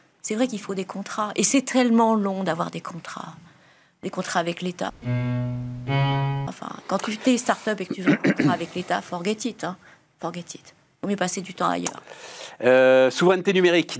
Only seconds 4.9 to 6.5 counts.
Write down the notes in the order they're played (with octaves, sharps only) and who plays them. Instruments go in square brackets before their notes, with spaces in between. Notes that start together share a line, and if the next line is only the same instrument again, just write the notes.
[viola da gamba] B2
C#3